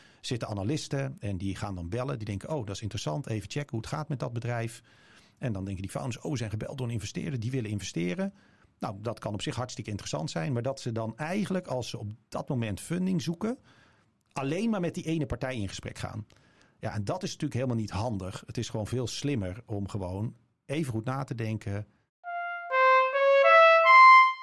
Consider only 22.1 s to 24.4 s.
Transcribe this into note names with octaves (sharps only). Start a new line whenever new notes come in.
F5
C5
C#5
E5
C6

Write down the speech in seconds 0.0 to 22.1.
zitten analisten. En die gaan dan bellen. Die denken, oh dat is interessant. Even checken hoe het gaat met dat bedrijf. En dan denken die founders, oh zijn gebeld door een investeerder. Die willen investeren. Nou, dat kan op zich hartstikke interessant zijn. Maar dat ze dan eigenlijk, als ze op dat moment funding zoeken... alleen maar met die ene partij in gesprek gaan. Ja, en dat is natuurlijk helemaal niet handig. Het is gewoon veel slimmer om gewoon even goed na te denken,